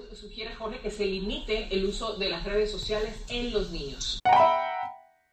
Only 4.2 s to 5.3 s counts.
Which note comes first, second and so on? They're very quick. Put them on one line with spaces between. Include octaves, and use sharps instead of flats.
F#5 A#5 G5 B5 E5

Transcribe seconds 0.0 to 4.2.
Sugiere Jorge que se limite el uso de las redes sociales en los niños.